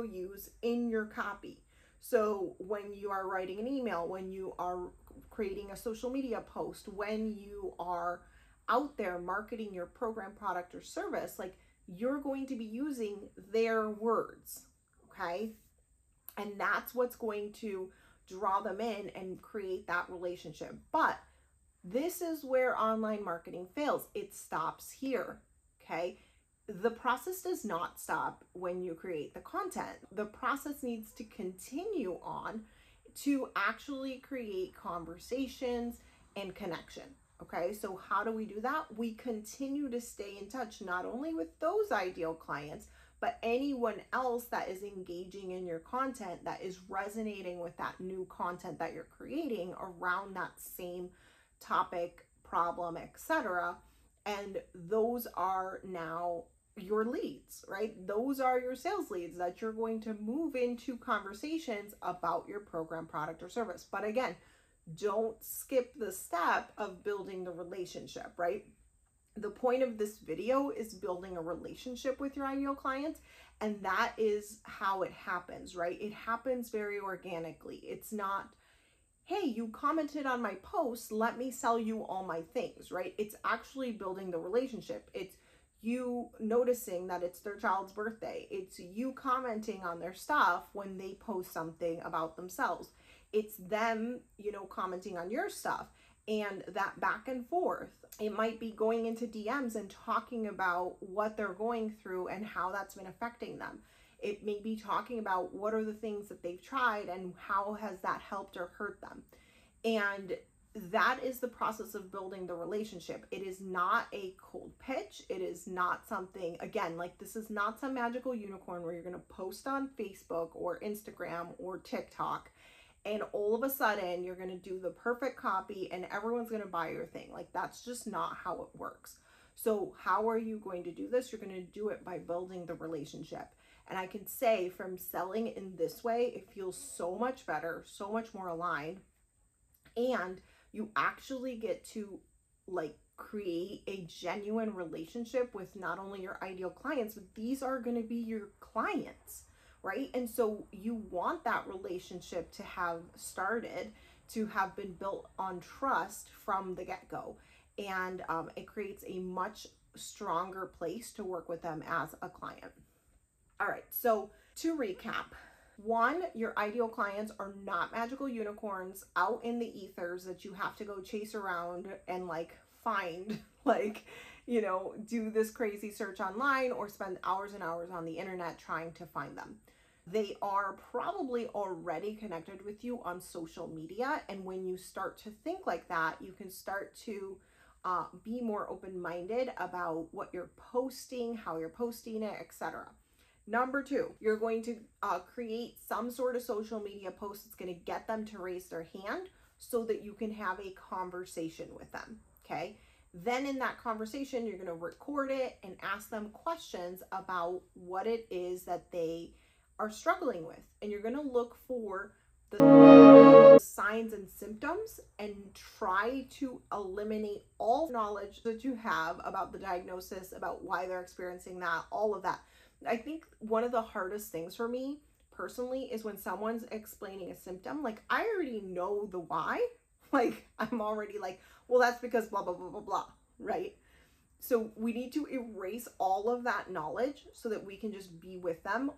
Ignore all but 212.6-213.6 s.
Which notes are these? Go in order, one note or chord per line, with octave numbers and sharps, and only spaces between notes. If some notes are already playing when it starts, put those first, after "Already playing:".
Already playing: D#3 A#3 C#4
D#5
C#5